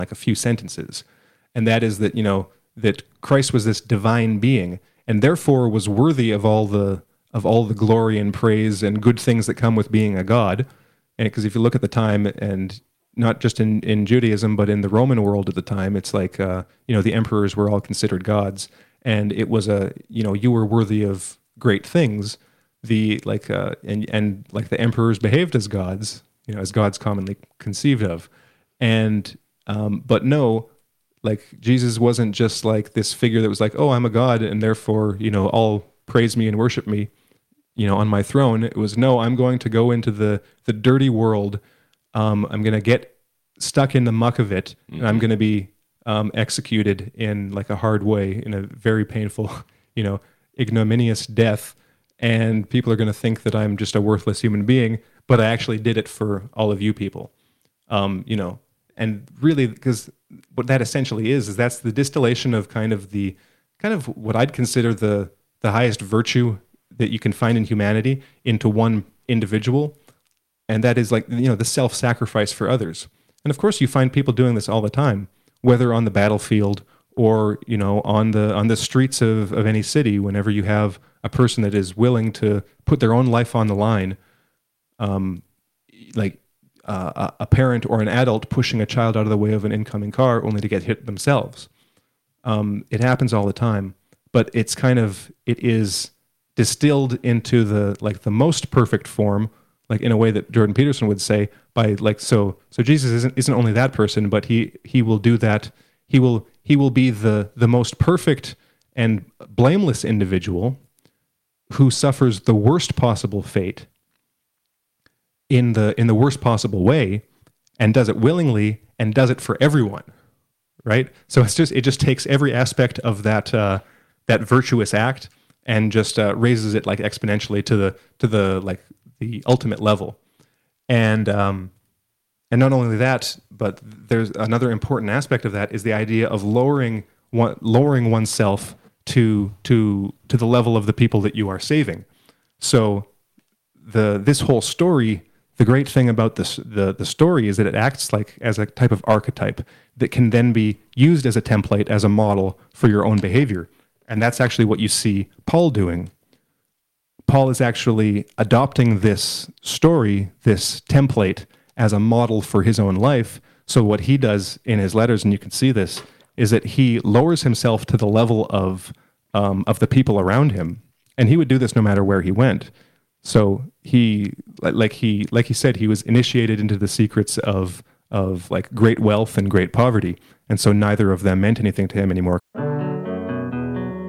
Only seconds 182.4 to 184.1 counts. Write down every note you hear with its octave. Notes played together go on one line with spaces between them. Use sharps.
B2 D3
F#3
F#2 A3
B2
E2 B2
F#3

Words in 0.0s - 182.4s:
like a few sentences. And that is that, you know, that Christ was this divine being and therefore was worthy of all the of all the glory and praise and good things that come with being a God and because if you look at the time and not just in, in Judaism, but in the Roman world at the time, it's like, uh, you know, the emperors were all considered gods. And it was a, you know, you were worthy of great things. The, like, uh, and, and like the emperors behaved as gods, you know, as gods commonly conceived of. And, um, but no, like Jesus wasn't just like this figure that was like, oh, I'm a god, and therefore, you know, all praise me and worship me you know, on my throne. It was no, I'm going to go into the the dirty world. Um, I'm going to get stuck in the muck of it, mm-hmm. and I'm mm-hmm. going to be um, executed in like a hard way, in a very painful, you know, ignominious death. And people are going to think that I'm just a worthless human being, but I actually did it for all of you people. Um, you know, and really, because what that essentially is is that's the distillation of kind of the kind of what I'd consider the the highest virtue that you can find in humanity into one individual and that is like you know the self-sacrifice for others. And of course you find people doing this all the time whether on the battlefield or you know on the on the streets of, of any city whenever you have a person that is willing to put their own life on the line um, like uh, a parent or an adult pushing a child out of the way of an incoming car only to get hit themselves. Um, it happens all the time but it's kind of it is distilled into the like the most perfect form like in a way that Jordan Peterson would say by like so so Jesus isn't isn't only that person but he he will do that. He will he will be the the most perfect and blameless individual who suffers the worst possible fate in the in the worst possible way and does it willingly and does it for everyone right? So it's just it just takes every aspect of that uh, that virtuous act and just uh, raises it like exponentially to the to the like the ultimate level and um, and not only that but there's another important aspect of that is the idea of lowering one, lowering oneself to to to the level of the people that you are saving. So the this whole story, the great thing about this the the story is that it acts like as a type of archetype that can then be used as a template as a model for your own behavior. And that's actually what you see Paul doing. Paul is actually adopting this story, this template as a model for his own life. So what he does in his letters and you can see this is that he lowers himself to the level of um, of the people around him, and he would do this no matter where he went. So he, like he, like he said, he was initiated into the secrets of of like great wealth and great poverty, and so neither of them meant anything to him anymore